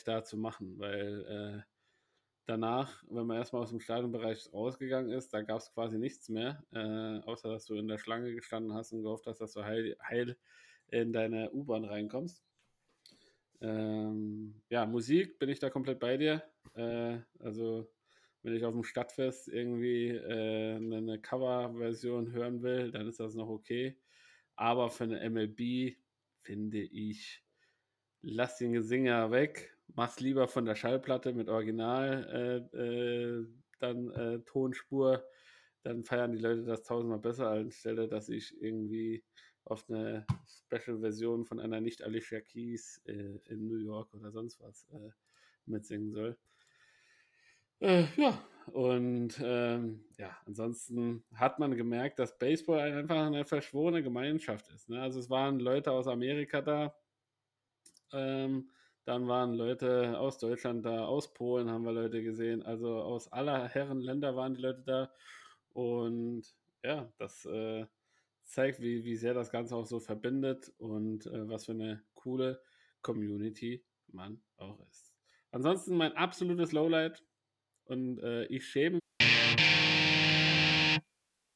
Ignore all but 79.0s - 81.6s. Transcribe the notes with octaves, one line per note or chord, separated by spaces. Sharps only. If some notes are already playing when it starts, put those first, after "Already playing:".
A#2 D3
D#3 F3